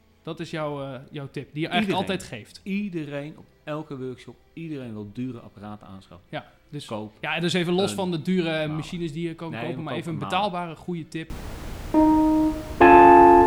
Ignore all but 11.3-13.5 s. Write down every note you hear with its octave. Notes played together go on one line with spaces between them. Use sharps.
D#4
C#4 F4 A4 G#5 A5